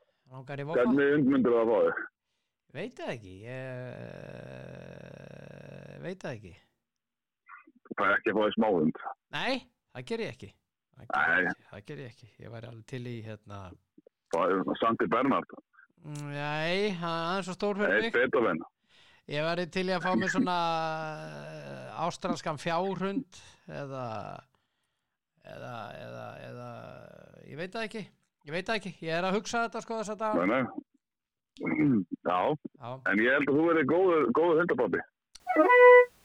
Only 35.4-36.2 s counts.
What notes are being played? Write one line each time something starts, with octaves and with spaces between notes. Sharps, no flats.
F#5
E5
D#4
F#4
B4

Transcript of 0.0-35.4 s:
hvernig undmyndur það að fá þig? veit það ekki. Ég uh, veit það ekki. Þú fær ekki að fá þig smáund. Nei, það ger ég ekki það ger ég ekki, ég væri alveg til í hérna Það er Santi Bernhard, mm, Nei, hann er svo stór fyrir eitt mig. Beethoven. Ég væri til í að fá mér svona uh, ástralskan fjárhund eða eða, eða, eða ég veit það ekki. Ég veit það ekki, ég er að hugsa þetta sko þess að það Nei, nei. Já, Já, en ég held að þú verið góður, góður hundapappi.